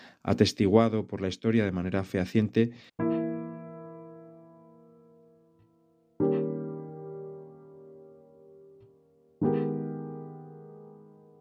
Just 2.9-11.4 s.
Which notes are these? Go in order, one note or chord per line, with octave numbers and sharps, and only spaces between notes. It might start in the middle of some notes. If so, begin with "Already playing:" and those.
E3 A#3 E4
D#3 G3 A#3 C#4 G4
D#3 G#3 B3 G4 A#4